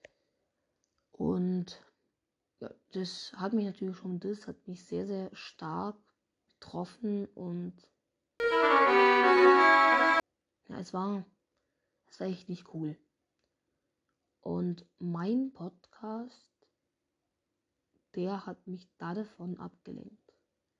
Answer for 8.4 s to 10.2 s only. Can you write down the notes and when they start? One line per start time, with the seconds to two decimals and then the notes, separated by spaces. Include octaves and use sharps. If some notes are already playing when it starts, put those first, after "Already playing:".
Already playing: A#4
8.51 E4
8.62 D4
8.69 C#4
8.81 C#4
8.86 B3 G4
9.22 C#4 F#4
9.37 B3
9.40 C#4
9.58 E4
9.91 B3
9.95 C#4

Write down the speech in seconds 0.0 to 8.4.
Und ja, das hat mich natürlich schon, das hat mich sehr, sehr stark getroffen und